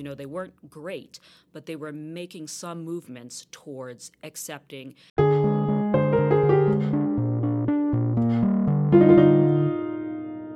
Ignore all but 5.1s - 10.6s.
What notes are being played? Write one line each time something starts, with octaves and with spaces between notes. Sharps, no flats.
D3 G#4
G#3
G#3
D3 C5
A#4
D3
G#4
D3
G4
G#3
D4
A#2
D4
D4
A#2
A#3
G3
D3
G3 F4
D#4
F4
D3 D#4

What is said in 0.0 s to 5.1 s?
You know, they weren't great, but they were making some movements towards accepting